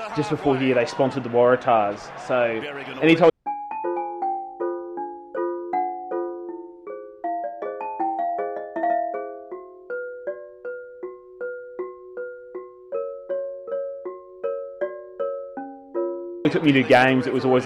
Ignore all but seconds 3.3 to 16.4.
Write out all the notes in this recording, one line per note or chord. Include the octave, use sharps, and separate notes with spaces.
D4 G#5
A5
F4 A4 C5
G#5
D4 G5
F4 A4 C5
D4
F4 A4 C5
D4 F#5
F4 A4 C5
E4
G#4 C5
E4 F5
D5
G#4 C5 D#5
A5
E4 G5
F5
G#4 C5 D#5
D#5
E4 E5
F5
E5
G#4 C5
F#4
B4
F#4 D5
B4
F#4
B4
F#4
B4
F#4
A#4 C#5
F#4 C#5
A#4 C#5
F#4
A#4 C#5
F#4 D5
A#4 C#5
C#4
F4 A#4 C#5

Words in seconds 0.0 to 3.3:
just before here, they sponsored the Waratahs. So anytime